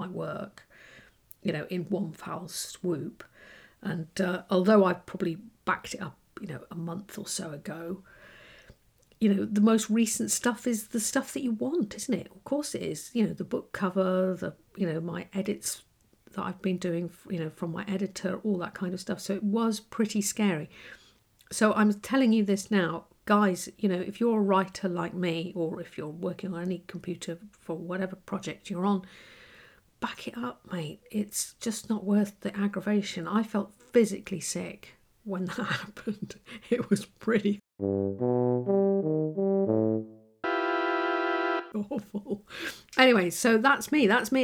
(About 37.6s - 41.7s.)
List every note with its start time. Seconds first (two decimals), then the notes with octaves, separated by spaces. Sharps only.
37.80 G2
38.20 B2
38.67 G3
39.03 D#3
39.36 G3
39.67 A2
40.44 E4 F4 G4 B4